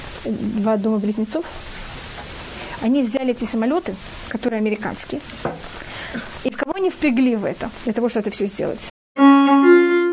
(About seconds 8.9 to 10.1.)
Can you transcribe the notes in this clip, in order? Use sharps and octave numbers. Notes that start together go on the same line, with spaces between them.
C#4
F4